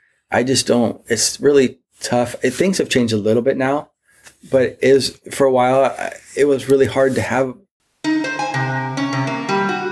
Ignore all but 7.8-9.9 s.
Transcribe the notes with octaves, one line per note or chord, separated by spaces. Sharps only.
D#4
C5
G#5
C3
C#4
C3
A#3
G3
F#4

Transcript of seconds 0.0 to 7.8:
I just don't. It's really tough. It, things have changed a little bit now, but is for a while I- it was really hard to have